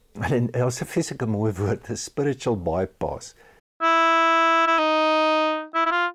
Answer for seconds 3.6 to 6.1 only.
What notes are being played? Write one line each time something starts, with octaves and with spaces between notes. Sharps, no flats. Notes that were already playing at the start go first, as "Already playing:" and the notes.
E4
E4
D#4
E4
E4
F4